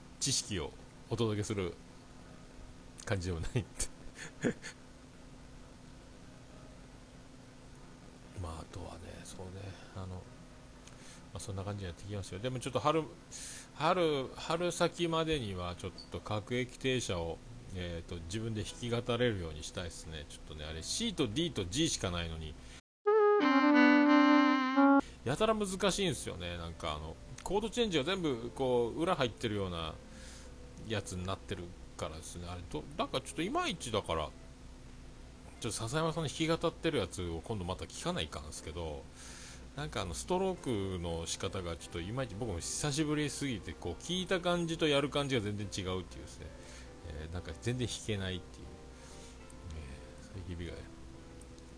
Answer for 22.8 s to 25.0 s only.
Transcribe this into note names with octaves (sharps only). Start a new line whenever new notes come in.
G#4
A4
G#4
C4 D4
C#4
D4
B3
C4
C#4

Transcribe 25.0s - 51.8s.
やたら難しいんですよね、なんかあのコードチェンジが全部こう裏入ってるようなやつになってるからですね、あれと、なんかちょっといまいちだから、ちょっと笹山さんの弾き語ってるやつを今度また聞かないかんですけど、なんかあのストロークの仕方がちょっといまいち僕も久しぶりすぎてこう聞いた感じとやる感じが全然違うっていうですね、えー、なんか全然弾けないっていう。日々が。